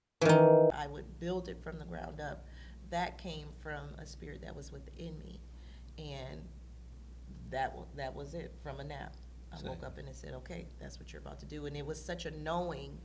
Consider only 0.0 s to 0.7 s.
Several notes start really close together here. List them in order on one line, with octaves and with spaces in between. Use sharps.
E3 D#3 D#4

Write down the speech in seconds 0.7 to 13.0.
I would build it from the ground up, that came from a spirit that was within me, and that that was it from a nap. I Say. woke up and it said, "Okay, that's what you're about to do," and it was such a knowing.